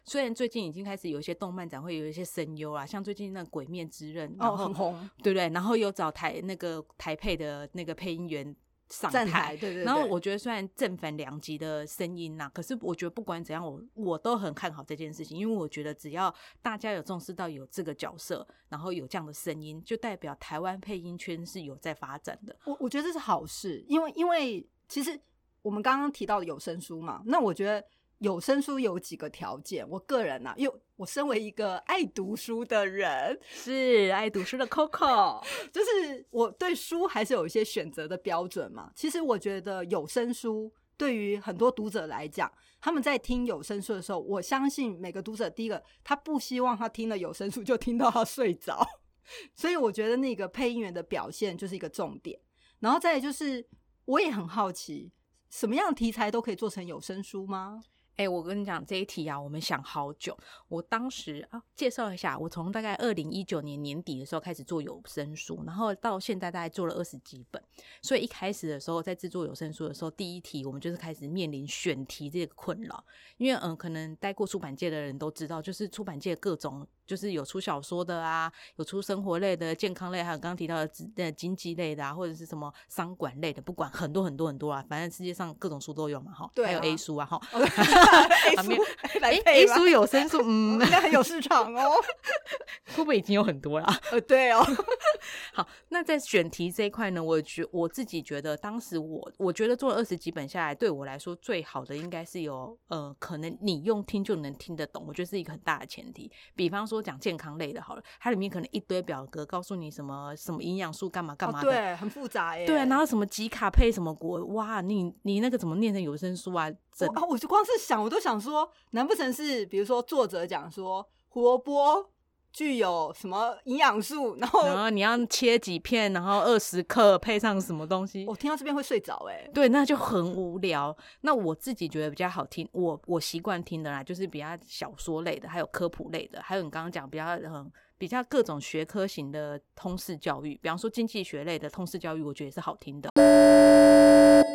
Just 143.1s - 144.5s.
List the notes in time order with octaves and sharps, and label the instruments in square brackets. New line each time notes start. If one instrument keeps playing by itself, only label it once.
[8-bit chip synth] D4 C#5 E5